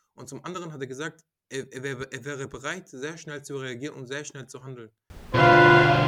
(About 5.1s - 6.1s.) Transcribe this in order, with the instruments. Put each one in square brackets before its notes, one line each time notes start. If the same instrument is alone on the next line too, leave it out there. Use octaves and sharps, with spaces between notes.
[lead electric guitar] B2 D3 [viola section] F4 C5 F5 [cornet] B4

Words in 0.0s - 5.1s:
und zum anderen hat er gesagt, er, er, wäre, er wäre bereit, sehr schnell zu reagieren und sehr schnell zu handeln.